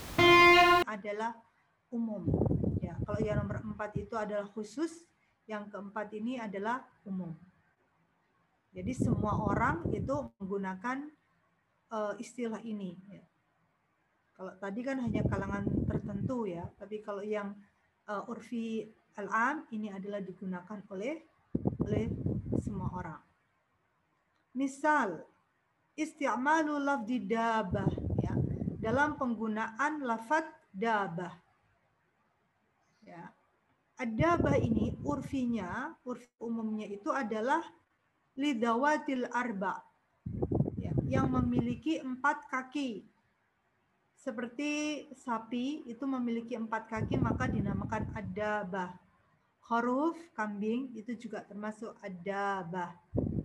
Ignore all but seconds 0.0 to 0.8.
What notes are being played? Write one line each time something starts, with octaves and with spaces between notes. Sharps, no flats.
F4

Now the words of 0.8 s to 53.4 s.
adalah umum. Kalau yang nomor empat itu adalah khusus, yang keempat ini adalah umum. Jadi semua orang itu menggunakan uh, istilah ini. Ya. Kalau tadi kan hanya kalangan tertentu ya, tapi kalau yang uh, urfi al-am ini adalah digunakan oleh oleh semua orang. Misal isti'malu lafdi dabah ya dalam penggunaan lafat dabah. Ya. Adabah ini urfinya, urfi umumnya itu adalah lidawatil arba ya, yang memiliki empat kaki seperti sapi itu memiliki empat kaki maka dinamakan adabah. Huruf kambing itu juga termasuk adabah.